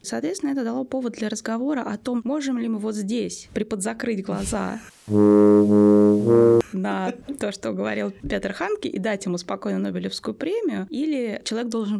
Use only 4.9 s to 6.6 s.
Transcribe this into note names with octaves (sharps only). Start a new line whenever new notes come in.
G#2
G#2
A#2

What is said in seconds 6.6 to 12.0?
на то, что говорил Петр Ханке, и дать ему спокойно Нобелевскую премию, или человек должен